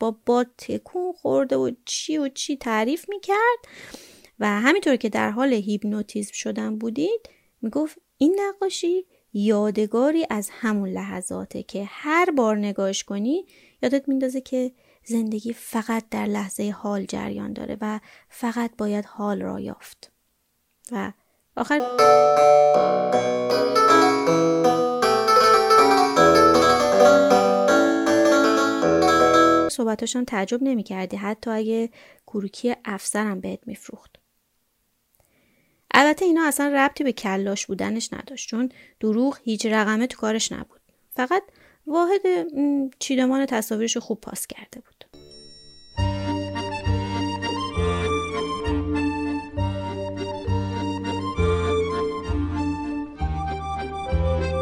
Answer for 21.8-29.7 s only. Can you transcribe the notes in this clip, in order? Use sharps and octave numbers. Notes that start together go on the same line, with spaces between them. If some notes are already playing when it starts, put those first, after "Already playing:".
Already playing: B3
D3 A4
D3
B1
B2
C#2 B4
A4
C#3 E4
F#4
E3
B3
A3 G4
A4
B4
A3 A4
G4
A4
C#3 G4
G4
F#4
E2 E4
A4
B3 F#4
E4
F#4
D4
G2
B3
C#4
G3 B3
A2 C#4
A2 D4
D4
C#4
A3
C#4
E2
F#4
E4
B2
E4